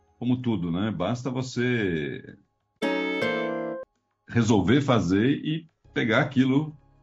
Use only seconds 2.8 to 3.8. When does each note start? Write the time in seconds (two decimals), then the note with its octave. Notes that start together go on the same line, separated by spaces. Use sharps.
2.82 F#3 C#4 D#4 A4
3.21 E3 A#3 D4 C5